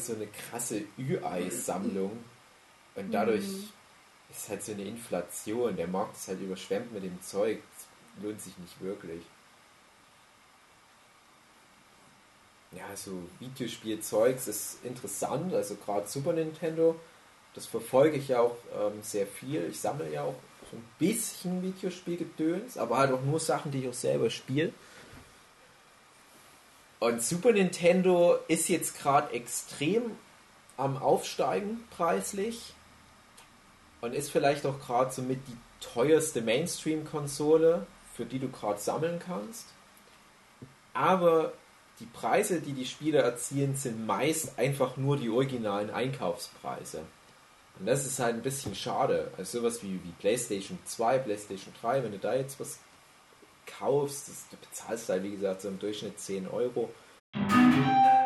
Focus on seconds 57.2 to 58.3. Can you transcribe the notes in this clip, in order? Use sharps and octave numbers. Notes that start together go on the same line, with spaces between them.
C#2 G2
B2 D#3 B3
C#3 C4 C#4
G5
C5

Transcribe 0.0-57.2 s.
so eine krasse Ü-Eis-Sammlung und dadurch Mhm. ist halt so eine Inflation, der Markt ist halt überschwemmt mit dem Zeug, das lohnt sich nicht wirklich. Ja, so Videospielzeugs ist interessant, also gerade Super Nintendo, das verfolge ich ja auch ähm, sehr viel. Ich sammle ja auch so ein bisschen Videospielgedöns, aber halt auch nur Sachen, die ich auch selber spiele. Und Super Nintendo ist jetzt gerade extrem am Aufsteigen preislich und ist vielleicht auch gerade somit die teuerste Mainstream-Konsole, für die du gerade sammeln kannst. Aber die Preise, die die Spiele erzielen, sind meist einfach nur die originalen Einkaufspreise. Und das ist halt ein bisschen schade. Also sowas wie, wie PlayStation 2, PlayStation 3, wenn du da jetzt was kaufst, das, du bezahlst halt wie gesagt so im Durchschnitt 10 Euro.